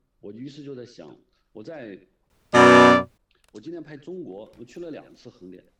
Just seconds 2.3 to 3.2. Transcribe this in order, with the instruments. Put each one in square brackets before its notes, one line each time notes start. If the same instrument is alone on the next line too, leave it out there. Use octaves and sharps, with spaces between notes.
[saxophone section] F#2 B2 [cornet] D5